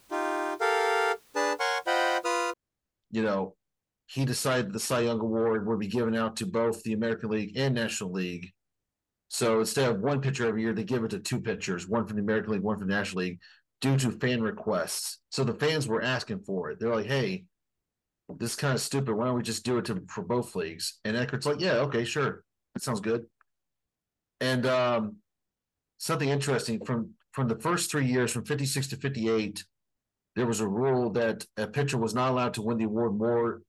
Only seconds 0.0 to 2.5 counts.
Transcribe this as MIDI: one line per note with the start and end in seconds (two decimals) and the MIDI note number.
0.11 0.53 63
0.11 0.53 65
0.11 0.53 67
0.61 1.12 67
0.61 1.12 69
0.61 1.12 70
0.61 1.12 77
1.36 1.53 62
1.36 1.53 68
1.36 1.53 71
1.36 1.53 81
1.60 1.78 70
1.60 1.78 73
1.60 1.78 78
1.60 1.78 80
1.60 1.78 84
1.60 1.78 85
1.87 2.17 65
1.87 2.17 72
1.87 2.17 75
1.87 2.17 78
1.87 2.17 79
1.87 2.17 83
2.25 2.50 65
2.25 2.50 71
2.25 2.50 87
2.25 2.50 89